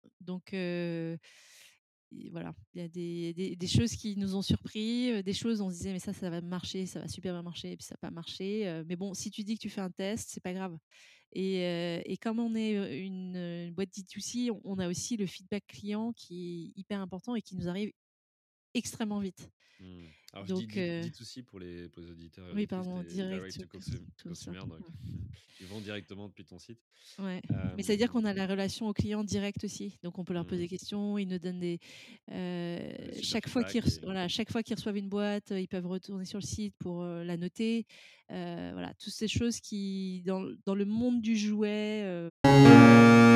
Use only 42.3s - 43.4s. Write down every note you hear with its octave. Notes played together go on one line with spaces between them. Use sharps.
C#3 C#4
A#2 A#3